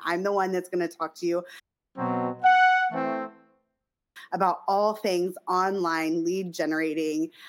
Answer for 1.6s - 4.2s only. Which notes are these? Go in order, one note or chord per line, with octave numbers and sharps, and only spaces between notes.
B2 F#3 C4
F#5
E3 A3 C4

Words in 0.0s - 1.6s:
I'm the one that's going to talk to you